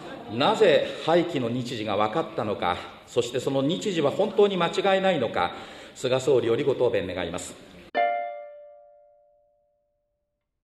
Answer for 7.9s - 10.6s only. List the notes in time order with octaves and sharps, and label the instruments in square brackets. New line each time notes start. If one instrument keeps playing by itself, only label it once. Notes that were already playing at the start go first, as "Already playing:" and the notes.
[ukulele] D5 F5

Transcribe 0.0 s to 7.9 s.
なぜ廃棄の日時が分かったのか、そしてその日時は本当に間違いないのか、菅総理よりご答弁願います。